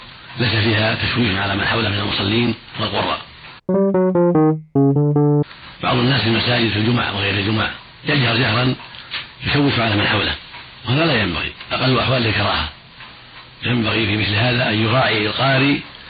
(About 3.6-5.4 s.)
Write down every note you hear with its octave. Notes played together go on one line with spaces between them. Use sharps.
F#3
G3
F#3
F3
D#3
C#3
D3
D3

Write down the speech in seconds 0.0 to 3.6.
ليس فيها تشويش على من حوله من المصلين والقراء.